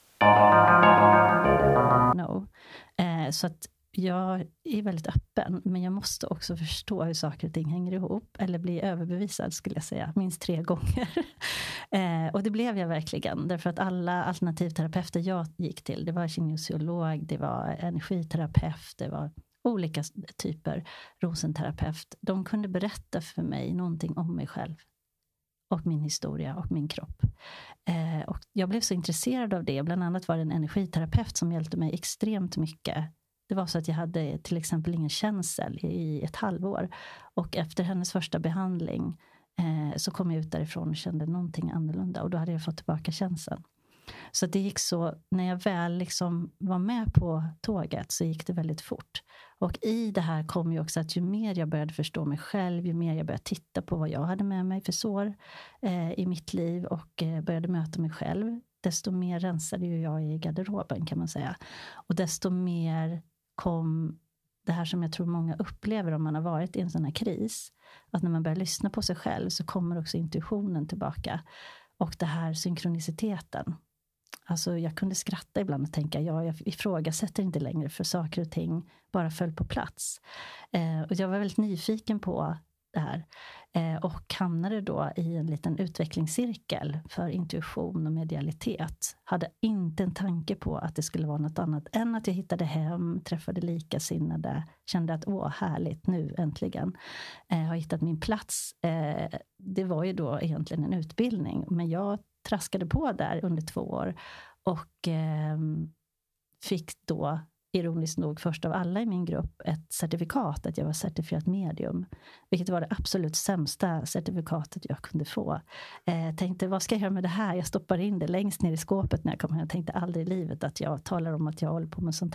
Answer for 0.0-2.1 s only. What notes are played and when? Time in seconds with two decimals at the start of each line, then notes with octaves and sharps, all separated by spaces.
0.21 G#2 D5
0.37 G#2
0.52 F3
0.68 F3
0.83 G#2 C#5
0.98 G#2
1.13 F3
1.29 F3
1.44 C#2 D5
1.60 C#2
1.76 B2
1.91 B2